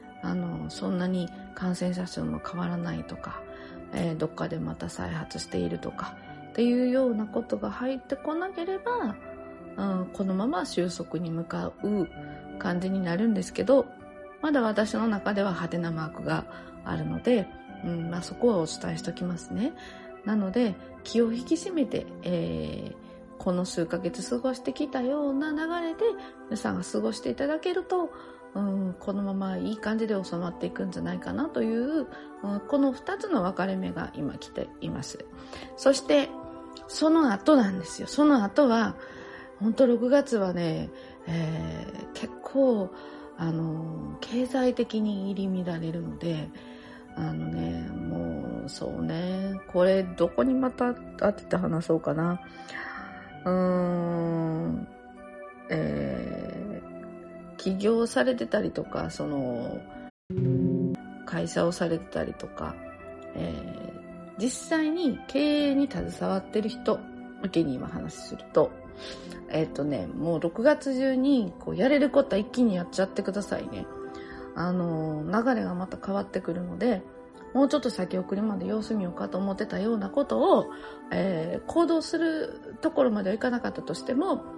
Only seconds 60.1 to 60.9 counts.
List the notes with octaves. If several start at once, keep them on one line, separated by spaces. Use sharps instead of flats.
F#3
C3
F3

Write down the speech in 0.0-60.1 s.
あの、そんなに感染者数も変わらないとか、えー、どっかでまた再発しているとか、っていうようなことが入ってこなければ、うん、このまま収束に向かう感じになるんですけど、まだ私の中では派手なマークがあるので、うんまあ、そこはお伝えしておきますね。なので、気を引き締めて、えー、この数ヶ月過ごしてきたような流れで皆さんが過ごしていただけると、うん、このままいい感じで収まっていくんじゃないかなという、うん、この2つの分かれ目が今来ています。そして、その後なんですよ。その後は、本当6月はね、えー、結構、あの、経済的に入り乱れるので、あのね、もう、そうね、これ、どこにまた当てて話そうかな。うーん、えー、起業されてたりとか、その、